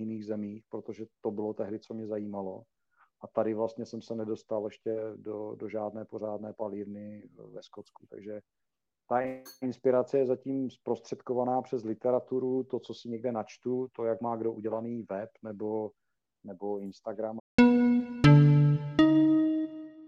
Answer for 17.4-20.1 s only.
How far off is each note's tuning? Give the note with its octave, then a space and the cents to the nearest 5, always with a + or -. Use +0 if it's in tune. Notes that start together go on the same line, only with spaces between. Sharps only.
B3 -30
D3 -10
D#4 +15